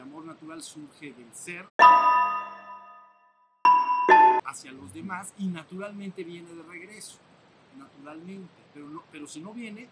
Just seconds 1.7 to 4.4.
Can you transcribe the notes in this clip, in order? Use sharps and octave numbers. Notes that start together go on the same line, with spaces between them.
D#5 F5 B5 D#6
B5
F#4 D#5 A5